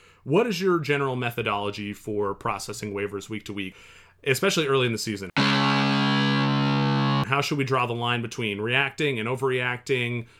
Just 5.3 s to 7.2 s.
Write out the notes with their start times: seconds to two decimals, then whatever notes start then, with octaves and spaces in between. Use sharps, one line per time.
5.38 C#3 G#3